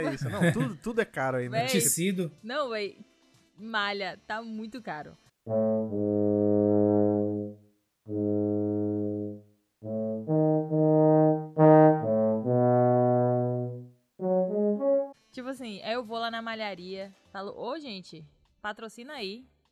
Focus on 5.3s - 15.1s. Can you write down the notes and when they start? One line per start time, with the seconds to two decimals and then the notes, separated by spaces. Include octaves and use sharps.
5.47 A2
5.90 G#2
8.08 G#2
9.83 A2
10.27 D#3
10.70 D#3
11.57 D#3
12.01 A2
12.45 B2
14.19 F#3
14.49 G#3
14.78 C#4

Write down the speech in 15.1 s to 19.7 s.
Tipo assim, aí eu vou lá na malharia, falo, ô gente, patrocina aí.